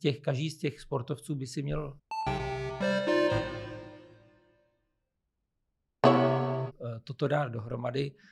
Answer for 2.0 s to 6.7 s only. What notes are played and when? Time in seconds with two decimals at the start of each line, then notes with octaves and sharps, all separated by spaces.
2.11 A5
2.27 B1 C3 G5
2.40 C3
2.80 G3 C5 D5
3.07 D#4 F4 D5
3.30 G#1 A2 C5
6.04 C3 B3 E4 C#5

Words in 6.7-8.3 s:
eh, toto dát dohromady,